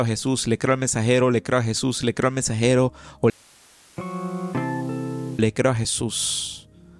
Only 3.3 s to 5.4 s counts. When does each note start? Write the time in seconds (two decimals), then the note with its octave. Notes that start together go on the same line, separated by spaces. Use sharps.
3.98 F3 F#3 C#6
4.55 C3 E3 C4 A5
4.89 A4